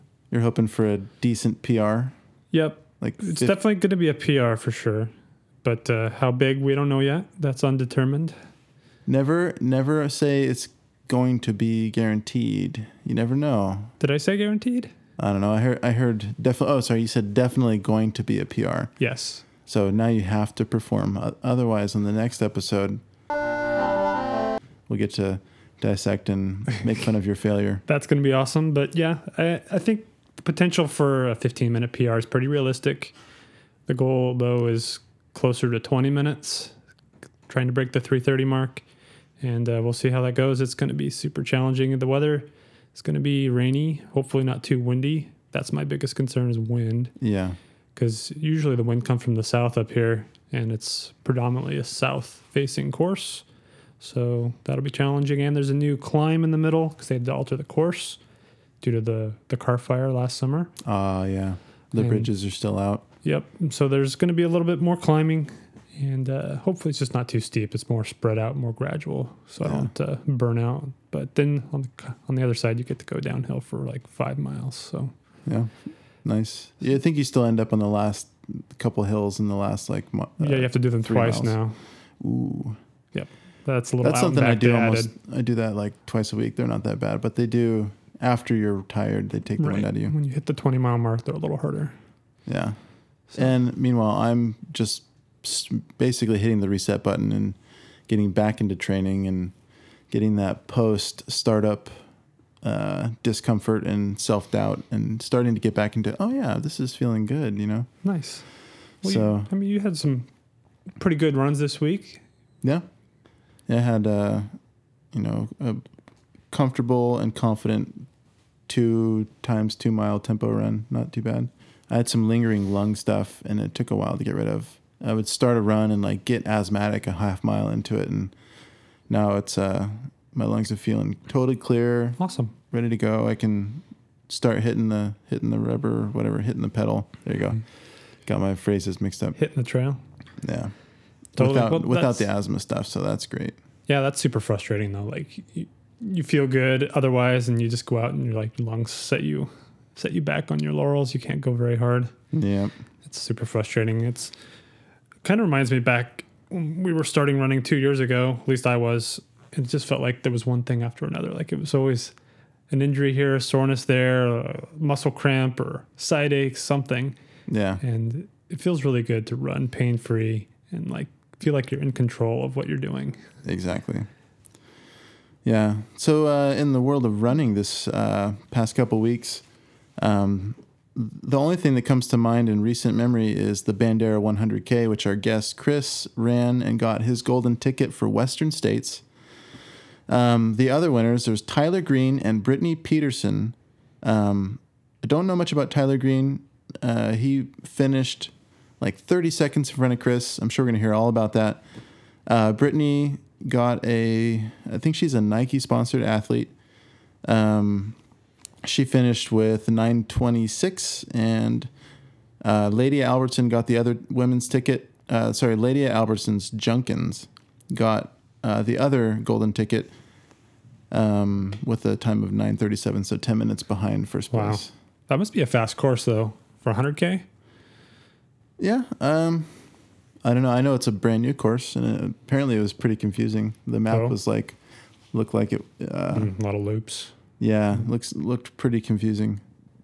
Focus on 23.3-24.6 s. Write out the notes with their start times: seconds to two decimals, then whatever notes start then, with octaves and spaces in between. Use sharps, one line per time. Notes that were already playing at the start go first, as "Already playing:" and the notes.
Already playing: D4
23.40 A#2
23.58 A#2
23.76 G3 C4
23.86 D4
23.94 G3
24.04 D4
24.13 A#2 C4
24.31 A3